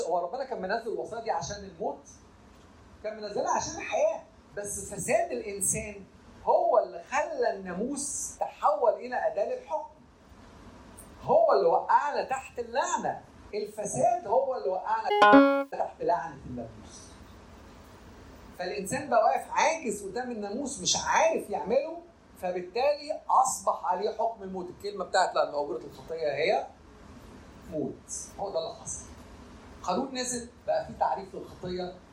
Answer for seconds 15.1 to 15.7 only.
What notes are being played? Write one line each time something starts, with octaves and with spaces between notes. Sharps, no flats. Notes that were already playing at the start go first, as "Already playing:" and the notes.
Already playing: G#4
G#3
C#4